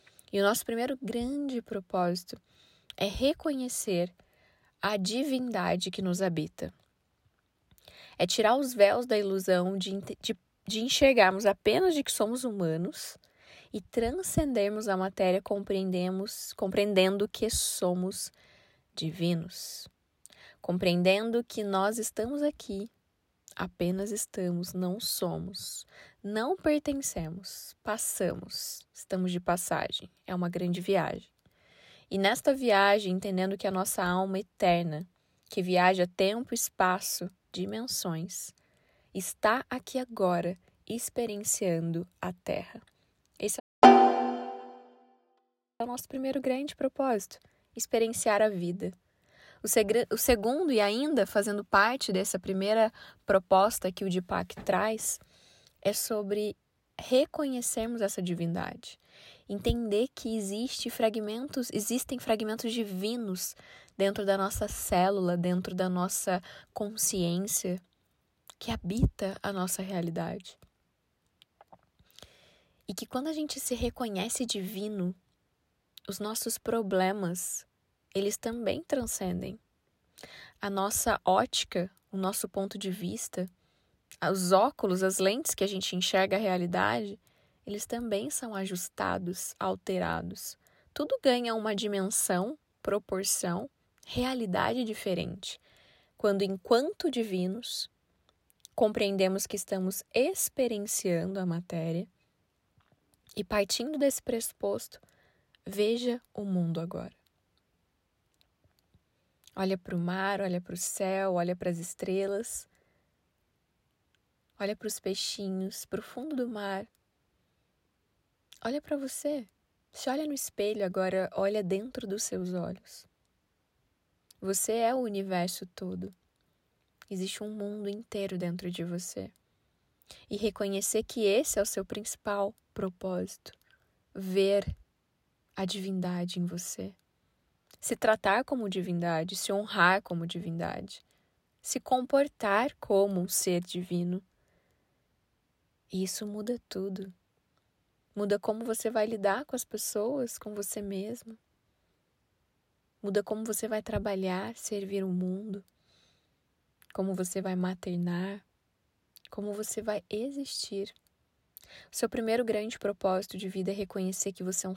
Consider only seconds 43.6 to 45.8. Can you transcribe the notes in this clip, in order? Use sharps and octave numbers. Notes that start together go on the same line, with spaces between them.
B3 F4 G4